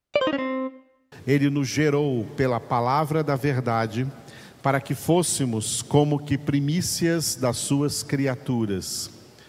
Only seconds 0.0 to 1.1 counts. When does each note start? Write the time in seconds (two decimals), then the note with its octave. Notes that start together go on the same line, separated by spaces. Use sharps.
0.16 D5
0.21 C5
0.27 D#4
0.33 C#4
0.38 C4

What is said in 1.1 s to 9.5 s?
ele nos gerou pela palavra da verdade, para que fôssemos como que primícias das suas criaturas.